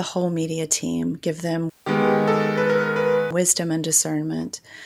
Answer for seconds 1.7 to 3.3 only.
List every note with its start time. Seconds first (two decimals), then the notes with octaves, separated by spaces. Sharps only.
1.86 D#3 G#3 B3 G4
2.28 A4
2.57 B4
2.70 A#4
2.96 B4